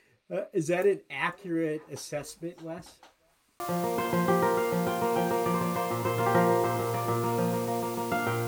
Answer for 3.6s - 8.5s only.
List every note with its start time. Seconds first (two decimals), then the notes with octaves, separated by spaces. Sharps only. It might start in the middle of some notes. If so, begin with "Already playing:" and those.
Already playing: F4 D5 F5
3.69 F3
3.83 A#3
3.98 F4 C5
4.13 F3 C5
4.28 F3 G4
4.42 F4 A#4
4.57 A#3 F5
4.72 F3
4.87 F4 G5
5.02 A#3
5.16 F3 G5
5.31 A#3
5.46 F3 D5
5.54 C5
5.61 F3 D5
5.75 A#3 C5
5.91 A#2
6.05 A#2 C5
6.18 A#3 F4
6.26 G4
6.34 F3 A#4
6.49 A#3
6.64 A#2 C5
6.79 A#2
6.94 A#3 D5
7.08 A#2
7.24 A#3
7.38 F3
7.53 A#3
7.68 A#3
7.82 A#3
7.97 A#3
8.12 D4 F5
8.26 A#2 G5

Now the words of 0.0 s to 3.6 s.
uh, is that an accurate assessment wes